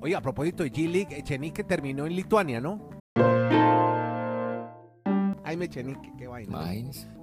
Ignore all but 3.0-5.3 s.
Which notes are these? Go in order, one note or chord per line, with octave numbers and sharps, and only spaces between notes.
A#2 C5
D#4 F4 A4
G3